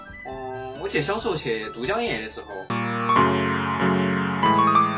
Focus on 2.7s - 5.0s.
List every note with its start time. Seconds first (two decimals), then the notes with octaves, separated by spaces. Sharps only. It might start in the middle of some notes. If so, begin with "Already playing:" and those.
Already playing: A#2 G3 A#3 C#6
3.09 C#6
3.16 F#2 C#3 F#3 A3 C6
3.79 F#2 C#3 F#3 A3
4.43 A2 E3 G#3 B5
4.59 C#6
4.67 D#6
4.75 D6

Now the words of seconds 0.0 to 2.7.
嗯，我记得小时候去都江堰的时候，